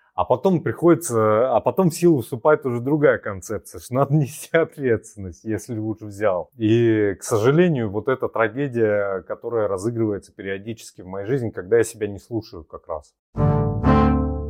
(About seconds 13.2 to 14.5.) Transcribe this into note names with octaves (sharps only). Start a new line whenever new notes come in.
A1 G2 D3
D2 D3 A3 C4